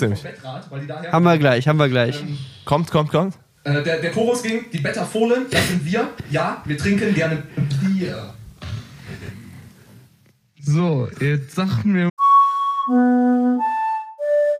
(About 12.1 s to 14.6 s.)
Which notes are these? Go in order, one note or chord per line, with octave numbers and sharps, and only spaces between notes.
C#6
B3
A5
D5